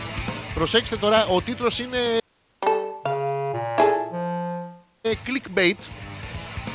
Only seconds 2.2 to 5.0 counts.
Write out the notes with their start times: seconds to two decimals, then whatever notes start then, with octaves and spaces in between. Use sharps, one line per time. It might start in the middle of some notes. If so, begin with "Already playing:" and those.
2.62 G3 A4
3.05 C#3 F5
3.54 A#2
3.78 E4 G#4 A4
4.12 F3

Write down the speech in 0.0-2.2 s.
Προσέξτε τώρα, ο τίτλος είναι